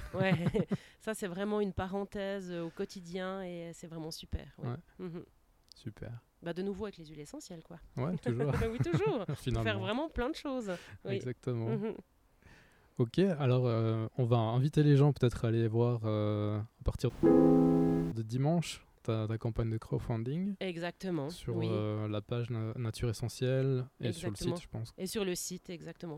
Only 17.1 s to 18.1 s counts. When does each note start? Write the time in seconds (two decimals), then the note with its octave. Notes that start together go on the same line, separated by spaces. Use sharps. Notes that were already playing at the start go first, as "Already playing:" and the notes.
17.23 E3 C4 G#4